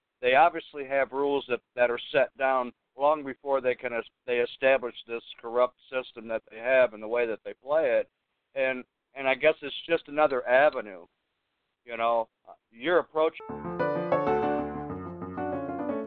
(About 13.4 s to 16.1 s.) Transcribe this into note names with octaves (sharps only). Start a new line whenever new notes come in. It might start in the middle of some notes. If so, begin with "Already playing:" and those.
Already playing: A4
D2
F3
D3 B4 D5
F3
D3 A4 C#5
D2 F#4 A4
D2 D4 F#4
D2
D3
F#2
F3
F#2
F#2 D4 F#4
D3 C#4 F4
F#2 C#4 F4
B3 D4
A3 C#4